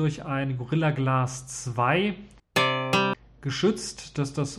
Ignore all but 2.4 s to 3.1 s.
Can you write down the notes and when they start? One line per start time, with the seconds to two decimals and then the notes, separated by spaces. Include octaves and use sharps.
2.56 C3 D5
2.93 G3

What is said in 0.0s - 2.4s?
durch ein Gorilla Glass 2